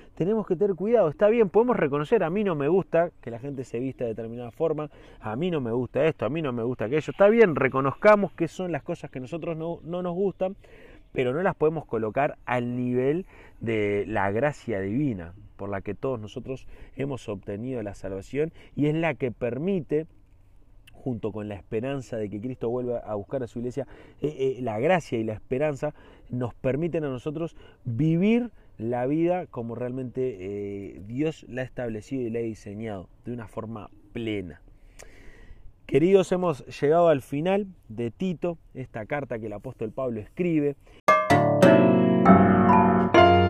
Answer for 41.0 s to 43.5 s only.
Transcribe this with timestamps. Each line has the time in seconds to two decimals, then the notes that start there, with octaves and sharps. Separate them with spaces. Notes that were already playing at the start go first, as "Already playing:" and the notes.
41.08 C5 D#5 F#5 D6
41.30 A2 D3 F#3 F5
41.62 C3 F#3 A#3 D#4 E4 C#5
42.26 A#1 G2 G5 E6
42.69 A5 B5
43.14 F#2 F4 G#4 A#4 D#5 F5 F#5 C6